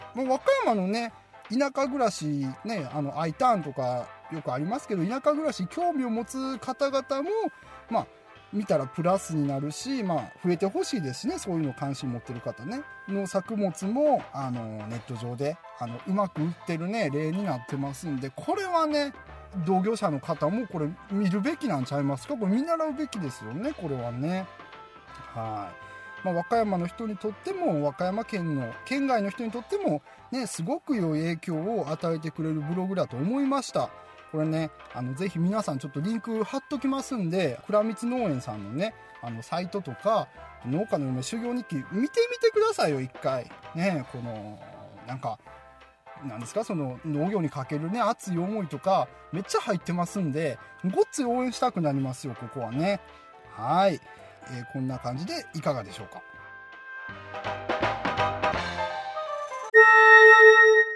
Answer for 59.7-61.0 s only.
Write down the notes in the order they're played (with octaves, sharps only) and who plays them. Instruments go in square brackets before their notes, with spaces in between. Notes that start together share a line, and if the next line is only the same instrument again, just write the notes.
[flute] A4 [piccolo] A#6